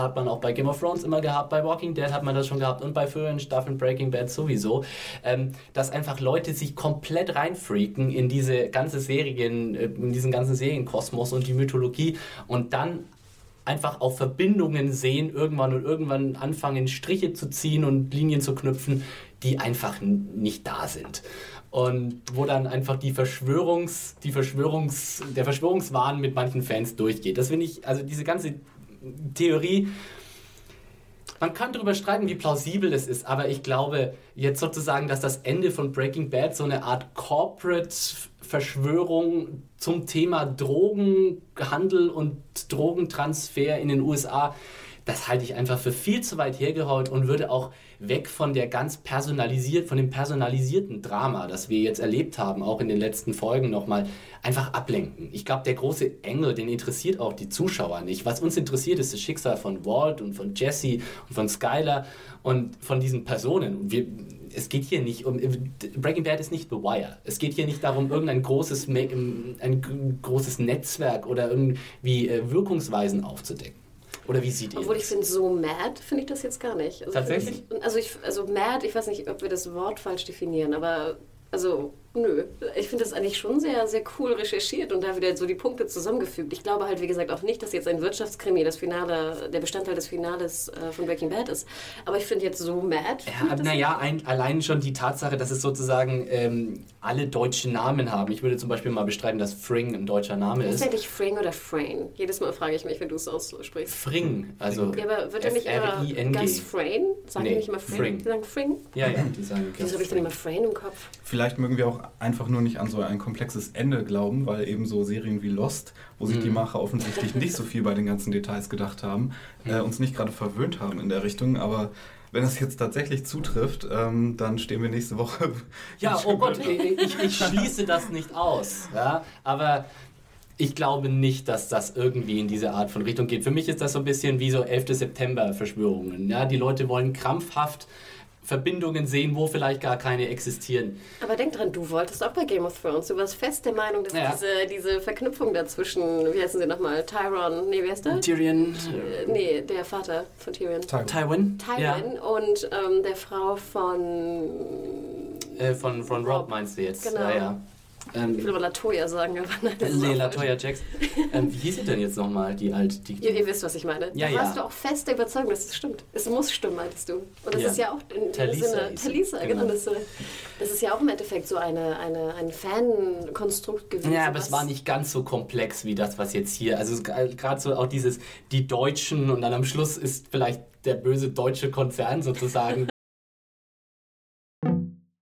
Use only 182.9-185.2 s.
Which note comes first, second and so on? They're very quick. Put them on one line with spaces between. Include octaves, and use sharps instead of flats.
D#3 B3 F3 G2